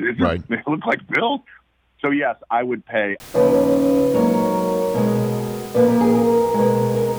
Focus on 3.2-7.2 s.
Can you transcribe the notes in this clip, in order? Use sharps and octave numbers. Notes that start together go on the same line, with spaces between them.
D#2 C#3 F3 B4
G#2 F#3 A#3 A#4
B2 G#3
A#2 F3 A#3 B4
A#4
G#4
A#4
B2 G#3
A#4